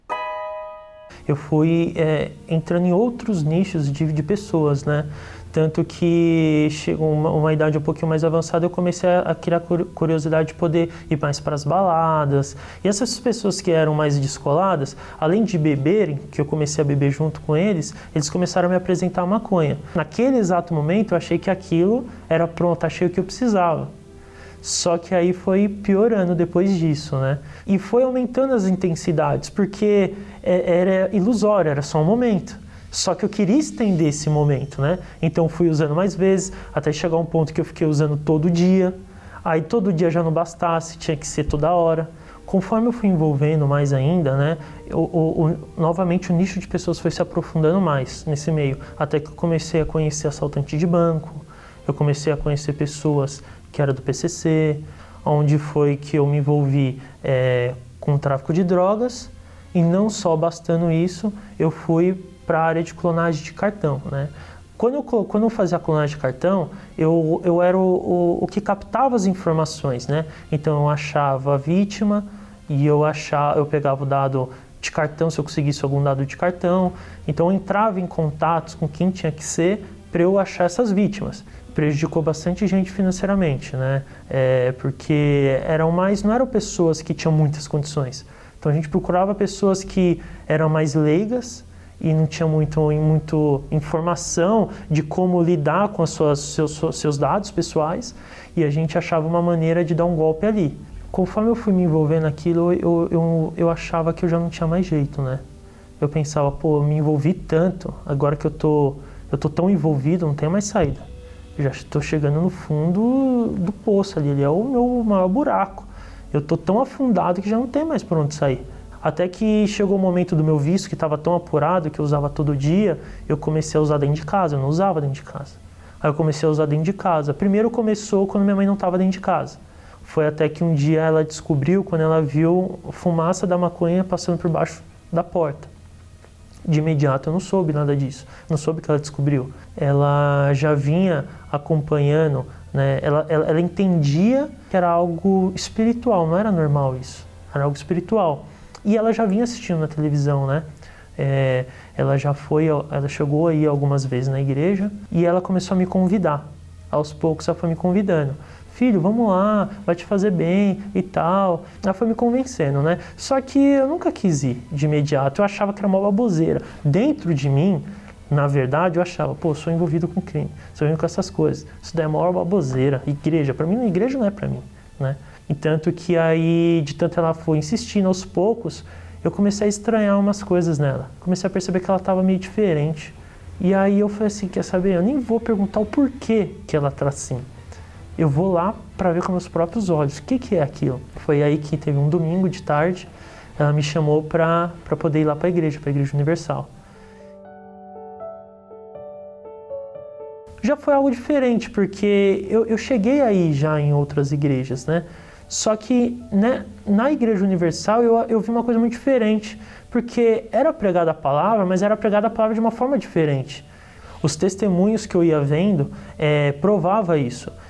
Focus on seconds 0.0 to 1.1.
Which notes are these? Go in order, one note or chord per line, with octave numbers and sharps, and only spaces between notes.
D#5 G#5 B5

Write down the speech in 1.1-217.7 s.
eu fui é, entrando em outros nichos de, de pessoas, né? Tanto que chegou uma, uma, idade um pouquinho mais avançada, eu comecei a, a criar curiosidade de poder ir mais para as baladas. E essas pessoas que eram mais descoladas, além de beberem, que eu comecei a beber junto com eles, eles começaram a me apresentar maconha. Naquele exato momento, eu achei que aquilo era pronto, achei o que eu precisava. Só que aí foi piorando depois disso, né? E foi aumentando as intensidades, porque é, era ilusório, era só um momento. Só que eu queria estender esse momento, né? Então fui usando mais vezes, até chegar um ponto que eu fiquei usando todo dia. Aí todo dia já não bastasse, tinha que ser toda hora. Conforme eu fui envolvendo mais ainda, né, novamente o nicho de pessoas foi se aprofundando mais nesse meio, até que eu comecei a conhecer assaltante de banco, eu comecei a conhecer pessoas que eram do PCC, onde foi que eu me envolvi é, com tráfico de drogas, e não só bastando isso, eu fui para a área de clonagem de cartão, né? Quando eu, quando eu fazia a clonagem de cartão, eu, eu era o, o, o, que captava as informações, né? Então eu achava a vítima e eu achava, eu pegava o dado de cartão, se eu conseguisse algum dado de cartão. Então eu entrava em contatos com quem tinha que ser para eu achar essas vítimas. Prejudicou bastante gente financeiramente, né? É, porque eram mais, não eram pessoas que tinham muitas condições. Então a gente procurava pessoas que eram mais leigas, e não tinha muito, muito informação de como lidar com os seus, seus dados pessoais e a gente achava uma maneira de dar um golpe ali. Conforme eu fui me envolvendo naquilo, eu, eu, eu achava que eu já não tinha mais jeito, né? Eu pensava, pô, eu me envolvi tanto, agora que eu tô, eu tô tão envolvido, não tem mais saída. Já estou chegando no fundo do poço ali, ali é o meu maior buraco. Eu tô tão afundado que já não tem mais por onde sair. Até que chegou o momento do meu vício, que estava tão apurado, que eu usava todo dia, eu comecei a usar dentro de casa, eu não usava dentro de casa. Aí eu comecei a usar dentro de casa. Primeiro começou quando minha mãe não estava dentro de casa. Foi até que um dia ela descobriu, quando ela viu fumaça da maconha passando por baixo da porta. De imediato eu não soube nada disso, não soube que ela descobriu. Ela já vinha acompanhando, né? ela, ela, ela entendia que era algo espiritual, não era normal isso, era algo espiritual. E ela já vinha assistindo na televisão, né? É, ela já foi, ela chegou aí algumas vezes na igreja e ela começou a me convidar. Aos poucos ela foi me convidando. filho, vamos lá, vai te fazer bem e tal. Ela foi me convencendo, né? Só que eu nunca quis ir de imediato, eu achava que era uma baboseira. Dentro de mim, na verdade, eu achava, pô, sou envolvido com crime, sou envolvido com essas coisas. Isso daí é maior baboseira. Igreja, para mim, igreja não é para mim, né? E tanto que aí, de tanto ela foi insistindo aos poucos, eu comecei a estranhar umas coisas nela. Comecei a perceber que ela estava meio diferente. E aí eu falei assim, quer saber? Eu nem vou perguntar o porquê que ela tá assim eu vou lá para ver com meus próprios olhos o que, que é aquilo. Foi aí que teve um domingo de tarde, ela me chamou para poder ir lá para a igreja, para a Igreja Universal. Já foi algo diferente, porque eu, eu cheguei aí já em outras igrejas, né? Só que né, na Igreja Universal eu, eu vi uma coisa muito diferente, porque era pregada a palavra, mas era pregada a palavra de uma forma diferente. Os testemunhos que eu ia vendo é, provava isso